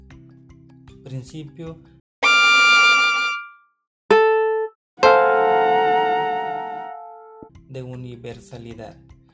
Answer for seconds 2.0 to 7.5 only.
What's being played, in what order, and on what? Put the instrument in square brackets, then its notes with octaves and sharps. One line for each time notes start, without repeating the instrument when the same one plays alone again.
[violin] D6 F6
[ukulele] A4
[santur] A4 F5 G#5 [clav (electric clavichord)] C5 [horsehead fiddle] F#5 A#5